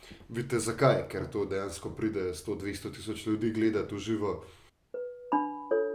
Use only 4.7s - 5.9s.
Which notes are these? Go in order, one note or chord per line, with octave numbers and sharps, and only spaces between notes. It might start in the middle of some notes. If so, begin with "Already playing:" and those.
B4
D4 B5
F4 A4 C#5